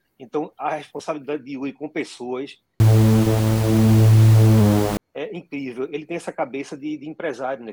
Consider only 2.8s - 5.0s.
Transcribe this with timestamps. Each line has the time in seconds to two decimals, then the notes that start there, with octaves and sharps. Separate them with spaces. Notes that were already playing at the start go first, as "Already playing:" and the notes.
Already playing: A2
3.26 A2
4.60 G#2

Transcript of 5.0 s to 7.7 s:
é incrível. Ele tem essa cabeça de, de empresário, né?